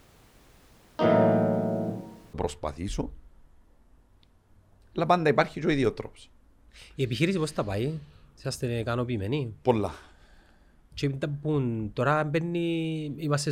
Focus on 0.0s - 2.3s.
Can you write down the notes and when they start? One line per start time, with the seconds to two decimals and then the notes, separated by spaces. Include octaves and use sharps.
0.99 A2 E3 F#3 A#3 D#4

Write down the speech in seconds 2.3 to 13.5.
προσπαθήσω. Αλλά πάντα υπάρχει και ο ίδιος τρόπος. Η επιχείρηση πώς θα πάει, είσαστε ικανοποιημένοι. Πολλά. Και ήταν που τώρα μπαίνει, είμαστε